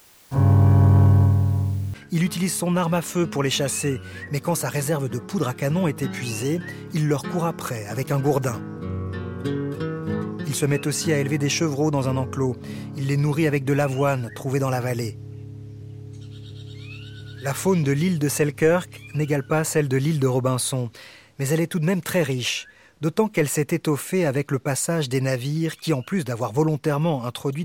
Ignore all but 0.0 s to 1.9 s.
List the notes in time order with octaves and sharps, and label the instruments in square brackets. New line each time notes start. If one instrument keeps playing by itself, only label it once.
[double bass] G2 C#3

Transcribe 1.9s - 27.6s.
il utilise son arme à feu pour les chasser, mais quand sa réserve de poudre à canon est épuisée, il leur court après avec un gourdin. Il se met aussi à élever des chevreaux dans un enclos. Il les nourrit avec de l'avoine trouvée dans la vallée. La faune de l'île de Selkirk n'égale pas celle de l'île de Robinson, mais elle est tout de même très riche d'autant qu'elle s'est étoffée avec le passage des navires qui, en plus d'avoir volontairement introduit